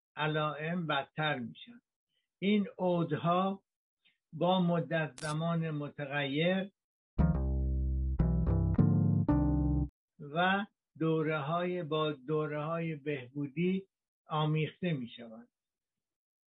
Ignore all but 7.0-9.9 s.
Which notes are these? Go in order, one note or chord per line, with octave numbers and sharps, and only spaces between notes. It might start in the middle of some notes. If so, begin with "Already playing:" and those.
C#2 D#3 F3
C2
B1 E3
C2 G2 E3
G#2 D3 F3 A#3
C2 C3 D#3 D4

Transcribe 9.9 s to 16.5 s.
و دوره های با دوره های بهبودی آمیخته می شوند